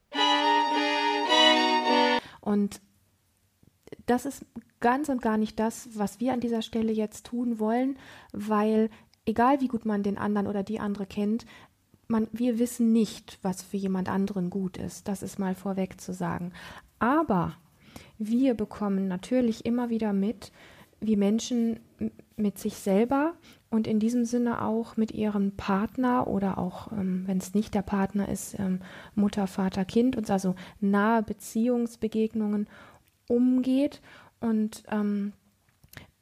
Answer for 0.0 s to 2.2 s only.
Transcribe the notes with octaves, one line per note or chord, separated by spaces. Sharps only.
D4 G#4 B5
A#5
D4 G#4
B3 D#4 F#4 B5
A#5
B3 D4 F#4 A#5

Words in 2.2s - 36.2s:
Und das ist ganz und gar nicht das, was wir an dieser Stelle jetzt tun wollen, weil egal wie gut man den anderen oder die andere kennt, man, wir wissen nicht, was für jemand anderen gut ist. Das ist mal vorweg zu sagen. Aber wir bekommen natürlich immer wieder mit, wie Menschen mit sich selber und in diesem Sinne auch mit ihrem Partner oder auch, ähm, wenn es nicht der Partner ist, ähm, Mutter, Vater, Kind, und also nahe Beziehungsbegegnungen umgeht. Und ähm,